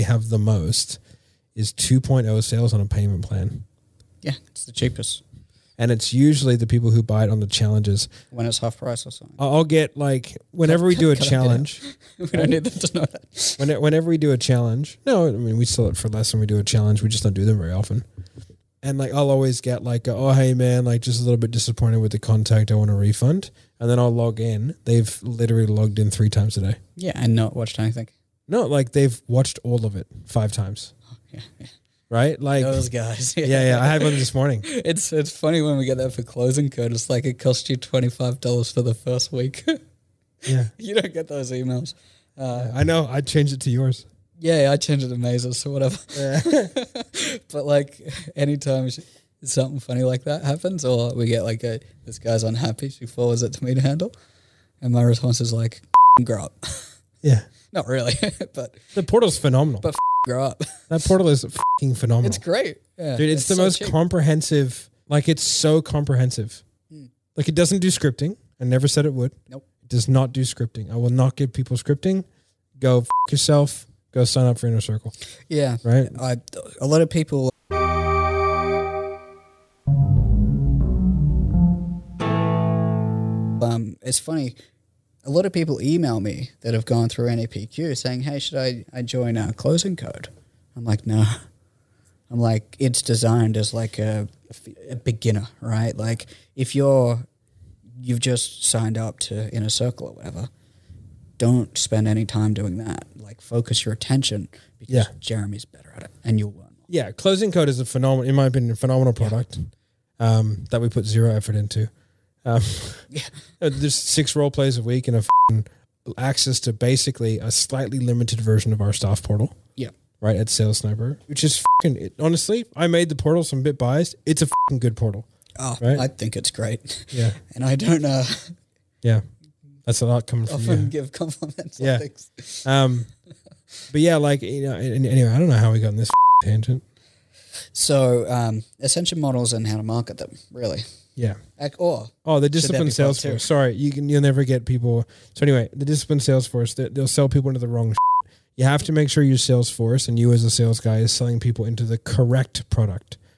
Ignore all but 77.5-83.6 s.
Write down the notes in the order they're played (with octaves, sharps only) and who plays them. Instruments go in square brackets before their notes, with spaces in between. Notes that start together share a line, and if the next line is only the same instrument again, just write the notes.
[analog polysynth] E2 G4 D#5 D6 C#7 D7
[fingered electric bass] C#3
G2
A1
G#3
C#3
A#1
B1
F#3
D3
B1
G2
F3
[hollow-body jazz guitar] A2 E3 A3